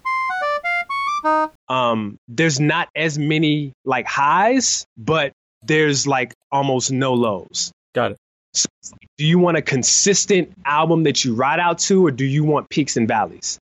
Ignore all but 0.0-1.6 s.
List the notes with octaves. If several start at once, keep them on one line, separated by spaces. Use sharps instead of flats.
C6
F#5
D5
F5
C#6
D6
D#4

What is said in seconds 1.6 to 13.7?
Um, there's not as many like highs, but there's like almost no lows. Got it. So, do you want a consistent album that you ride out to, or do you want peaks and valleys?